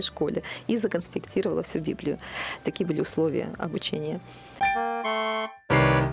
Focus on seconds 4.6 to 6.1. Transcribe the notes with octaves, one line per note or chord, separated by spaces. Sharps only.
G5 A6 D7
A#3
A3 C6 C#6
C2 D#3 B4 C#5 D5 C7